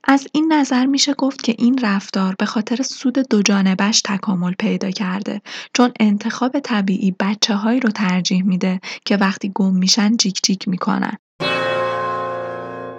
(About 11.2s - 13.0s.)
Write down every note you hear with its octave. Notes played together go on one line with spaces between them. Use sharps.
F2 A#2 F#4